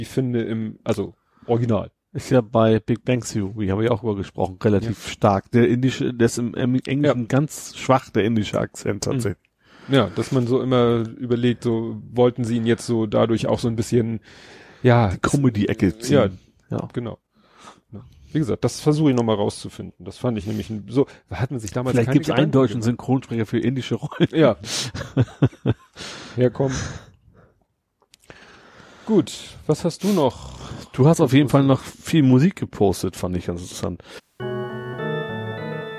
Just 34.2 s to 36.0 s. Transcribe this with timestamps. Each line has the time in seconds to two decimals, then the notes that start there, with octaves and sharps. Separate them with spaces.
34.40 B2 G#3 F#4
34.70 B2 A3
34.98 D#3 A3 A4
35.28 A2 F#3 A3
35.47 A4
35.57 D#3 A3 B4
35.72 A4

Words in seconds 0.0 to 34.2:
finde im, also Original. Ist ja bei Big Bang Theory, habe ich auch über gesprochen, relativ ja. stark. Der indische, der ist im, Englischen ja. ganz schwach, der indische Akzent hm. tatsächlich. Ja, dass man so immer überlegt, so wollten sie ihn jetzt so dadurch auch so ein bisschen, ja. Comedy-Ecke ziehen. Ja, ja. genau. Wie gesagt, das versuche ich nochmal rauszufinden. Das fand ich nämlich ein, so, hat man sich damals Vielleicht gibt es einen deutschen. Synchronsprecher für indische Rollen. Ja. ja, komm. Gut, was hast du noch? Du hast auf jeden Fall noch viel Musik gepostet, fand ich ganz interessant.